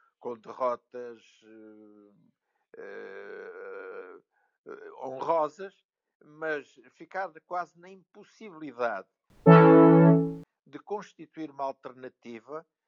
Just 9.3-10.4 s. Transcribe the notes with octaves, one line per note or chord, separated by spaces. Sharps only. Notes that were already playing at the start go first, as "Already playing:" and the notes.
E3 C#4 A4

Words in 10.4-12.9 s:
de constituir uma alternativa